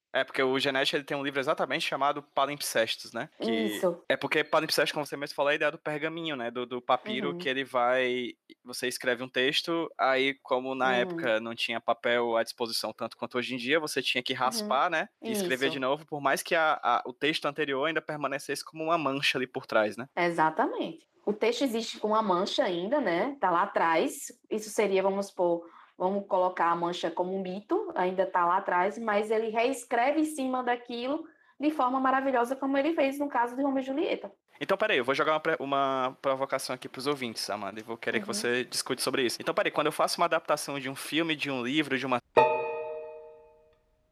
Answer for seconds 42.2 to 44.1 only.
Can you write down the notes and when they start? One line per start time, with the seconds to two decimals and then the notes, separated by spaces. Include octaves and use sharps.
42.37 A#4 D#5 A5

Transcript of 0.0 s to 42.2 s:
É, porque o Genética ele tem um livro exatamente chamado Palimpsestos, né? Que Isso. É porque palimpsesto, como você mesmo falou, é a ideia do pergaminho, né? Do, do papiro uhum. que ele vai. Você escreve um texto, aí, como na uhum. época não tinha papel à disposição tanto quanto hoje em dia, você tinha que raspar, uhum. né? E escrever Isso. de novo, por mais que a, a, o texto anterior ainda permanecesse como uma mancha ali por trás, né? Exatamente. O texto existe com uma mancha ainda, né? Tá lá atrás. Isso seria, vamos supor, vamos colocar a mancha como um mito, ainda está lá atrás, mas ele reescreve em cima daquilo de forma maravilhosa, como ele fez no caso de Romeo e Julieta. Então, peraí, eu vou jogar uma, uma provocação aqui para os ouvintes, Amanda, e vou querer uhum. que você discute sobre isso. Então, peraí, quando eu faço uma adaptação de um filme, de um livro, de uma